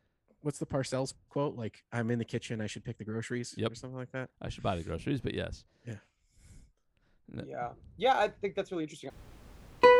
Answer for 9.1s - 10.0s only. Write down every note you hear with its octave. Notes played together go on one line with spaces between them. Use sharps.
B4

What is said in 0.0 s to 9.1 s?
What's the Parcells quote? Like I'm in the kitchen, I should pick the groceries Yep. or something like that. I should buy the groceries, but yes. Yeah. Yeah, yeah, I think that's really interesting.